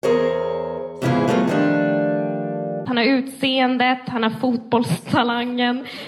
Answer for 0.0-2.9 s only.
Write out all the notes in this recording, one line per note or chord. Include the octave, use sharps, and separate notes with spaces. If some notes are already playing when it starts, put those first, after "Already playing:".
E2 G#4 A#4 C5 C#5
E2 G#2 C#3 E4 F4 G#4
F#3 A3 B3 D#4 F4
D#3 F3 G3 A3 D4